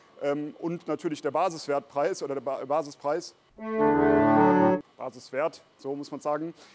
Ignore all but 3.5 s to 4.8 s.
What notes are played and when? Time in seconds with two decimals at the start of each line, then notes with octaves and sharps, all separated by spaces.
3.59 A3
3.78 E2 D3 D4
3.97 A3
4.16 A2
4.35 F#3
4.55 A2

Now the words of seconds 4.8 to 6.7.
Basiswert, so muss man sagen.